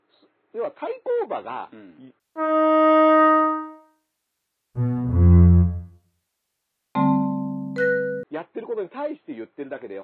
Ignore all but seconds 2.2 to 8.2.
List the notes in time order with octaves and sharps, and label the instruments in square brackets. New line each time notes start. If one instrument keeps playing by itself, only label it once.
[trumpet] D#4
[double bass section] B2
F2
[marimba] D3 G3 A3 C4
B4 F#6 A#6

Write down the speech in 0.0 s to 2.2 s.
す要は対抗馬がうん。